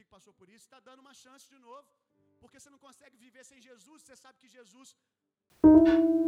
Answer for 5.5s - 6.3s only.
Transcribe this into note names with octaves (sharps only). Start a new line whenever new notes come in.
D#4
E4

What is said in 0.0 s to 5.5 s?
que passou por isso, está dando uma chance de novo, porque você não consegue viver sem Jesus, você sabe que Jesus